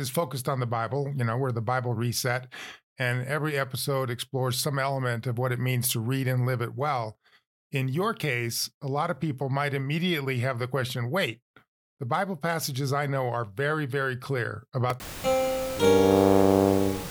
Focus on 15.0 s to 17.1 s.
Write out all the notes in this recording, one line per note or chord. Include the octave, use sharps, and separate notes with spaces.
C4
G2 C#4 A#4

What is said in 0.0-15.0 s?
is focused on the Bible. You know, we're the Bible Reset, and every episode explores some element of what it means to read and live it well. In your case, a lot of people might immediately have the question wait, the Bible passages I know are very, very clear about